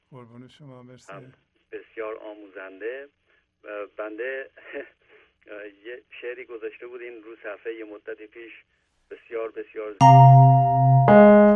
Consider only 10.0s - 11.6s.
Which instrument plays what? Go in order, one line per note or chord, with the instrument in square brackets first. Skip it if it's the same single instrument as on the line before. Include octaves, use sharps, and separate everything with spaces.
[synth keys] C3 A#5 [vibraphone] F5
[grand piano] G#3